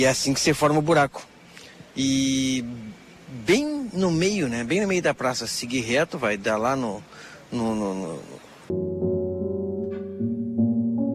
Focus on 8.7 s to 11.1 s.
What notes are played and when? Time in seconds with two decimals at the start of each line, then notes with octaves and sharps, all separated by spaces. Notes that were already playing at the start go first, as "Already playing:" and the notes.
Already playing: F#2 E3
9.01 F#2
9.40 G3
9.79 G3
10.19 A#2
10.58 A#2
10.98 C#4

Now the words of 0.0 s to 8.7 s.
é assim que se forma o buraco. E bem no meio, né? Bem no meio da praça, seguir reto, vai dar lá no, no, no,